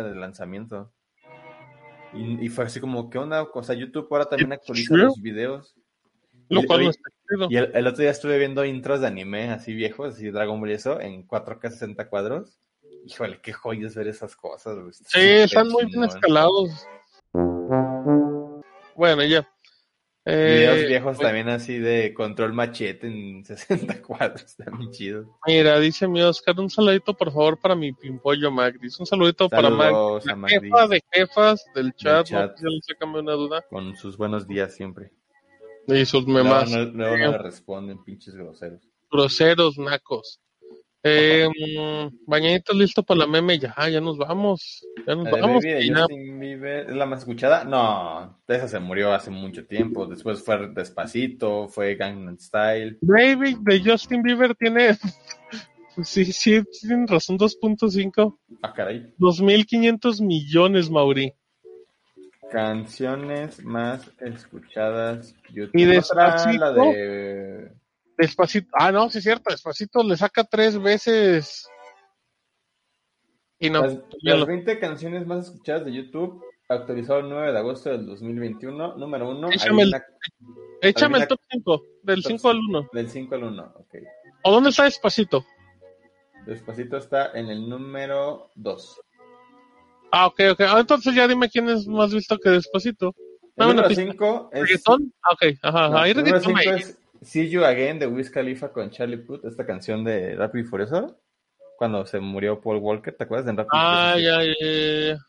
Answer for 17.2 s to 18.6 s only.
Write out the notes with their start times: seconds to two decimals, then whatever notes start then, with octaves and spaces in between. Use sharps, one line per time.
17.34 F2
17.69 C3
18.06 D3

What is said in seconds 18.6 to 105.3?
Bueno, ya. Videos Eh, viejos también así de control machete en 60 cuadros, están bien chidos. Mira, dice mi Oscar, un saludito por favor para mi pimpollo Magris. Un saludito para Saludos a la jefa de jefas del chat. chat. ¿no? Sácame una duda. Con sus buenos días siempre. Y sus Luego memas. no, luego no le responden, pinches groseros. groseros, nacos. Eh, mm, Bañadito listo para la meme, ya, ya nos vamos. Ya nos La vamos. Baby de y ya. Justin Bieber, ¿es la más escuchada? No, esa se murió hace mucho tiempo. Después fue Despacito, fue Gangnam Style. Baby de Justin Bieber tiene. sí, sí, tienen razón, 2.5. Ah, caray. 2.500 millones, Mauri. Canciones más escuchadas. YouTube. Y ¿No será Despacito. la de Despacito. Ah, no, sí es cierto. Despacito le saca tres veces. Y no. Las, las lo- 20 canciones más escuchadas de YouTube, actualizado el 9 de agosto del 2021, número 1, Échame el- Échame el adivina- top 5. Del top 5 al 1. del 5 al 1, ok. ¿O dónde está Despacito? Despacito está en el número 2. Ah, ok, ok. Ah, entonces ya dime quién es más visto que Despacito. El una número pista. 5 es, ¿Reggaetón? Ah, ok, ajá, no, ajá. El número reggaetón cinco ahí. es See You Again de Wiz Khalifa con Charlie Puth, esta canción de Rápido y Furioso, cuando se murió Paul Walker, ¿te acuerdas de Rápido y Ah, ya, ya, ya.